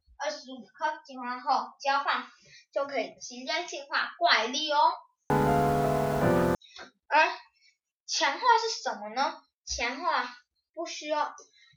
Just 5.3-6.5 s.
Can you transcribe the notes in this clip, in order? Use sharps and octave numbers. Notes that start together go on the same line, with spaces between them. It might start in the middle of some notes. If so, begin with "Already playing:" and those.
Already playing: D2 D3 G#3 B3 G#5 A5 B5
F5
E5
E5
F2 C3 F3 B3 D5